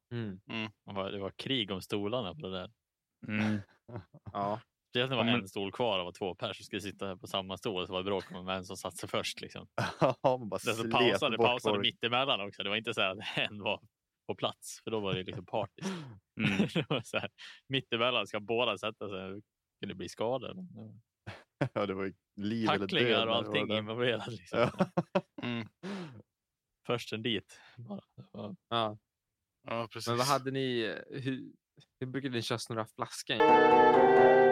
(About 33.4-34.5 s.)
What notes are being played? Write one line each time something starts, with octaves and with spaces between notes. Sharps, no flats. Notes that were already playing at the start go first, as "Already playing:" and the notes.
Already playing: D#3 A4
B2
B2
C3 G4
B2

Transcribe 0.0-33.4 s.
Mm. Det var, det var krig om stolarna på det där. Mm. Ja. Det var Ja, en stol kvar och var två pers som skulle sitta på samma stol. Så var det bråk om vem som satte sig först. Liksom. man bara Den som slet pausade, bort pausade folk. mittemellan också. Det var inte så här att en var på plats. För då var det liksom party. Mm. det var så här, mittemellan ska båda sätta sig. Det kunde bli skador. Ja, det var ju liv eller död. Tacklingar och det allting involverat. Liksom. Ja. Mm. Först en dit. Bara. Ja. Ja, precis. Men vad hade ni? Hur, hur brukade ni köra snurra flaskan?